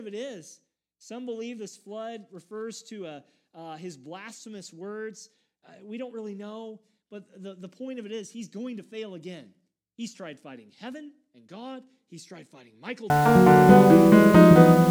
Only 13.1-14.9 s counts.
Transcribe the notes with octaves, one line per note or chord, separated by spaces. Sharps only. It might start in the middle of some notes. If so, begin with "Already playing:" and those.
Already playing: D3
A#3
F#3
D3
G3 B3
E3
G#3
F3 D#4
E3
B3